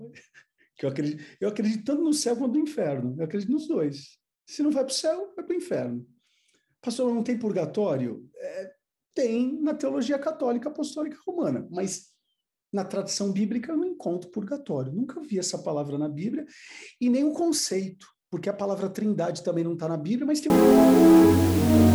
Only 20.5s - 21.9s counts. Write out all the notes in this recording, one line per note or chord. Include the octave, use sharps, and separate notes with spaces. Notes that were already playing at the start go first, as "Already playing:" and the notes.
Already playing: F#3 A3 C4 E4 G#4
F#3
A3 C4 E4 G#4
F#2
D3 F#3 A#3 D#4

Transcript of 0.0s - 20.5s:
Que eu, acredito, eu acredito tanto no céu quanto no inferno. Eu acredito nos dois. Se não vai para o céu, vai para o inferno. Pastor, não tem purgatório? É, tem na teologia católica apostólica romana, mas na tradição bíblica eu não encontro purgatório. Nunca vi essa palavra na Bíblia e nem o conceito, porque a palavra trindade também não está na Bíblia, mas tem